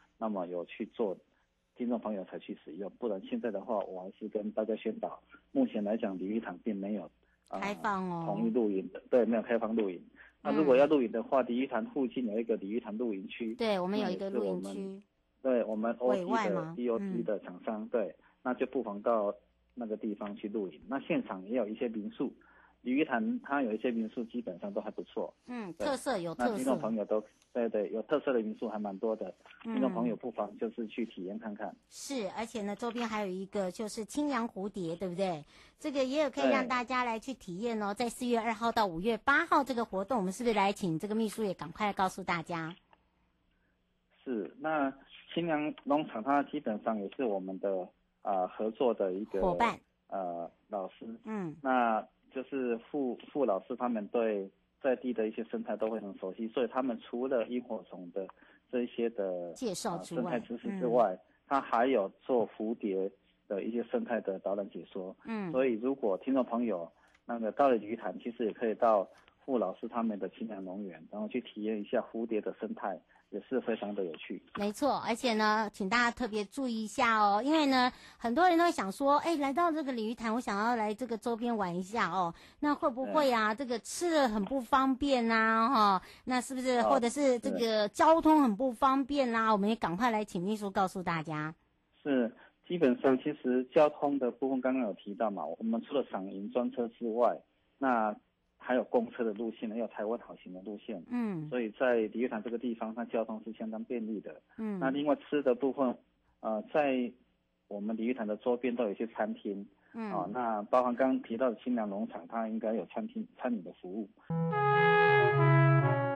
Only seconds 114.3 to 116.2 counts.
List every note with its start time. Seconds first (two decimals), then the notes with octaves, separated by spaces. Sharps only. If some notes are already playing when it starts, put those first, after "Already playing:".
Already playing: E3
114.53 C#3 G#4
114.74 E3
114.96 E3
115.08 C#3
115.19 B2
115.32 C#3
115.39 E4
115.81 B2 C#4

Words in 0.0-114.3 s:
那么有去做，听众朋友才去使用。不然现在的话，我还是跟大家宣导，目前来讲，鲤鱼潭并没有、呃、开放哦，同意露营的，对，没有开放露营。那如果要露营的话，鲤鱼潭附近有一个鲤鱼潭露营区，对，我们有一个露营区，对我们 OT 的 DOT 的厂商，嗯、对，那就不妨到那个地方去露营。那现场也有一些民宿。鲤鱼潭它有一些民宿，基本上都还不错。嗯，特色有特色。那听众朋友都对对，有特色的民宿还蛮多的。嗯、听众朋友不妨就是去体验看看。是，而且呢，周边还有一个就是青阳蝴蝶，对不对？这个也有可以让大家来去体验哦。在四月二号到五月八号这个活动，我们是不是来请这个秘书也赶快来告诉大家？是，那青阳农场它基本上也是我们的啊、呃、合作的一个伙伴。呃，老师。嗯，那。就是傅傅老师他们对在地的一些生态都会很熟悉，所以他们除了萤火虫的这一些的介绍之外，生态知识之外，嗯、他还有做蝴蝶的一些生态的导览解说。嗯，所以如果听众朋友那个到了鱼潭，其实也可以到傅老师他们的清凉农园，然后去体验一下蝴蝶的生态。也是非常的有趣，没错，而且呢，请大家特别注意一下哦，因为呢，很多人都会想说，哎，来到这个鲤鱼潭，我想要来这个周边玩一下哦，那会不会啊，这个吃的很不方便呐、啊？哈、哦，那是不是，或者是这个交通很不方便啦、啊？我们也赶快来请秘书告诉大家。是，基本上其实交通的部分刚刚有提到嘛，我们除了赏银专车之外，那。还有公车的路线，还有台湾好行的路线，嗯，所以在鲤鱼潭这个地方，它交通是相当便利的，嗯。那另外吃的部分，呃，在我们鲤鱼潭的周边都有一些餐厅，嗯，啊，那包含刚刚提到的清凉农场，它应该有餐厅餐饮的服务。